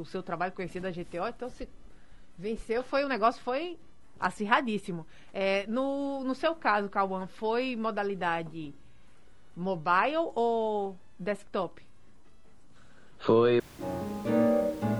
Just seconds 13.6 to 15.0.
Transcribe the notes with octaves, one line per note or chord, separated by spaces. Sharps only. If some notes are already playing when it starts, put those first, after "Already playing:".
F#2 C3 D#4 F4
G#3
G3 A#3 D#4 B4 C#5 D5
A2 G#3 B3 D4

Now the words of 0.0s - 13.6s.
seu trabalho, conhecia da GTO, então se venceu, foi o negócio foi acirradíssimo. É, no, no seu caso, Cauã, foi modalidade mobile ou desktop? Foi